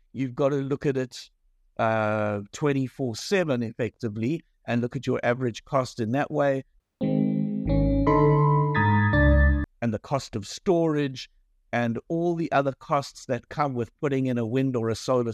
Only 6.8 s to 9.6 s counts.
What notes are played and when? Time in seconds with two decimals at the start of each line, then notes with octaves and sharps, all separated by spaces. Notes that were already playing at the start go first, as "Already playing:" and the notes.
7.01 D#3 G#3 C4
7.65 G#1 D#3 C#4
8.07 D3 D#4 A4 B5 C6
8.75 G#2 A#5 D#6 G#6 A6 B6
9.13 C#2 D4 D5 A6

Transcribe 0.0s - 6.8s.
you've got to look at it uh, 24 7 effectively and look at your average cost in that way